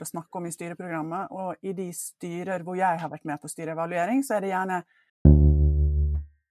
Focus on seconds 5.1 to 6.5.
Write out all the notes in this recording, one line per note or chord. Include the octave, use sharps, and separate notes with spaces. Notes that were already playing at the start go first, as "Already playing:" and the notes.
D2